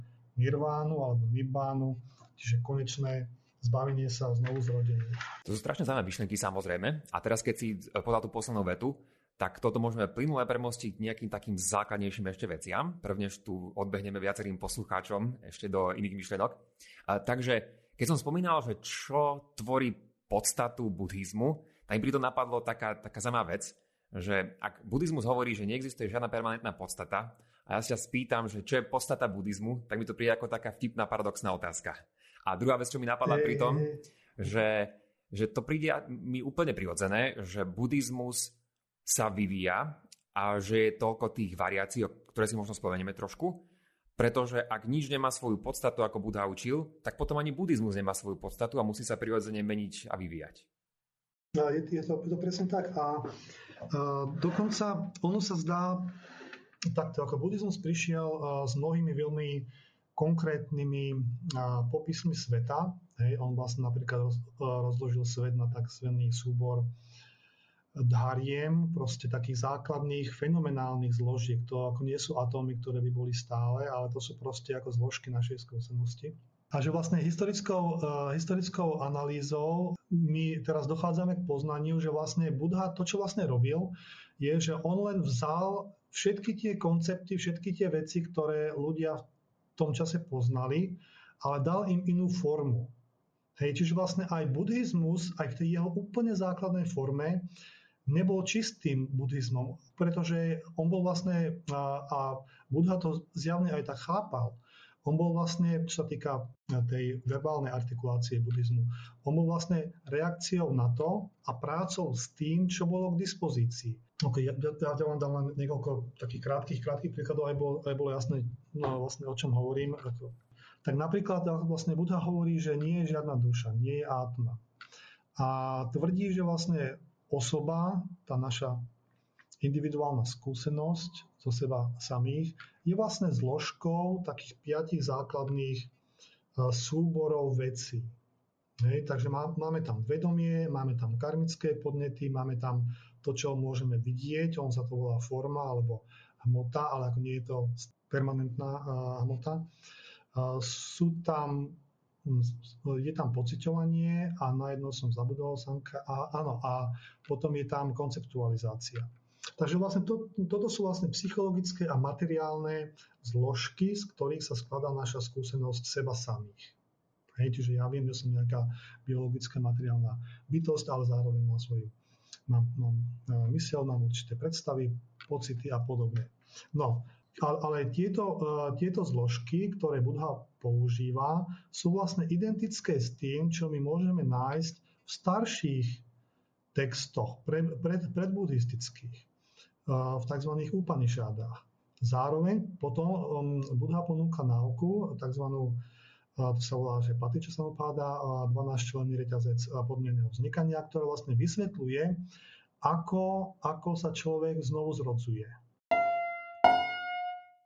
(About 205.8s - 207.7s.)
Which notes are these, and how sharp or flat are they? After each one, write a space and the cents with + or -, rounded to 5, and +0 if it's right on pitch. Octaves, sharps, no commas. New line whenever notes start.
F5 -25
F5 +45